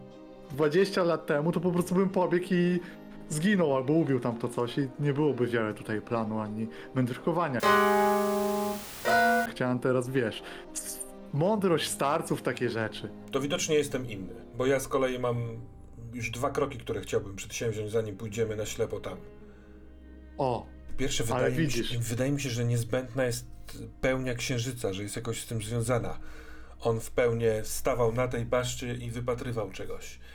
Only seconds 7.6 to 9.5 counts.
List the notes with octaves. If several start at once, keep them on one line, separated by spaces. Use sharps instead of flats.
G#3 G4 F#5
A#3 B4 E5 F5